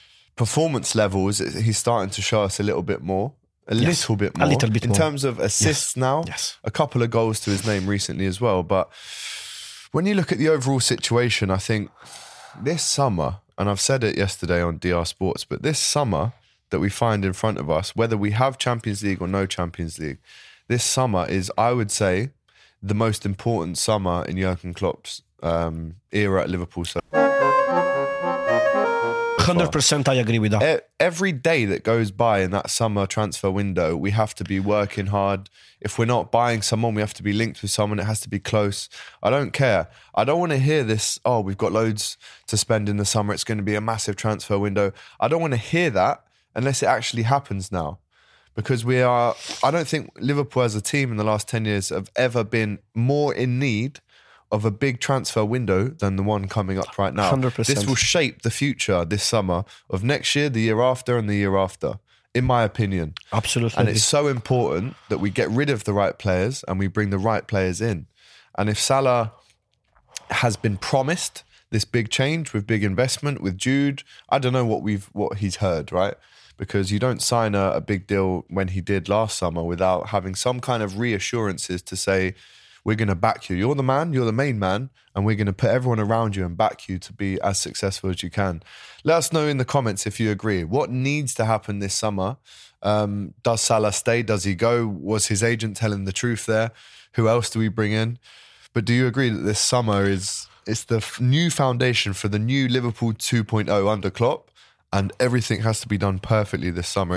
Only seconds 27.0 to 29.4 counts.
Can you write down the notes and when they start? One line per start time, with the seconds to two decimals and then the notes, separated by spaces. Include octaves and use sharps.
27.13 D#3 A#3 C#4 C#5
27.40 C#3 C5
27.57 C#5
27.67 F3 C4
27.75 C#5
27.94 C#3
28.21 F3 C4
28.47 A#2 D#5
28.65 C#5
28.74 G#3 C4
28.83 A#4
29.01 A#2